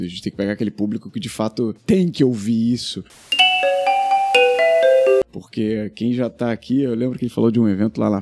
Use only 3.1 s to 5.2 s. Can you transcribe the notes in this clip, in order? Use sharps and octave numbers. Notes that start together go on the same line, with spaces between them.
F7
F#5 E7 F#7
C#5
G5
G5
B4 D#7 F7
E5
C5
G4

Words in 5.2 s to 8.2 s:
Porque quem já tá aqui, eu lembro que ele falou de um evento lá na